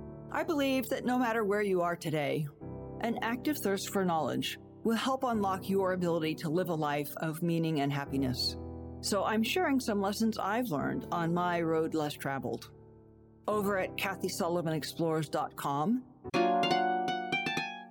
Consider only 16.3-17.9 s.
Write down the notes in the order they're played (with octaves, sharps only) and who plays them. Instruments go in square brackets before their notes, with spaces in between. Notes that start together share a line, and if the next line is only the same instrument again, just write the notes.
[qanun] F#3 A#3 D4 F4 G#5
F5
F#5
F#5
G5
A5
G#5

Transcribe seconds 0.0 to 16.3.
I believe that no matter where you are today, an active thirst for knowledge will help unlock your ability to live a life of meaning and happiness. So I'm sharing some lessons I've learned on my road less traveled. Over at KathySullivanExplores.com,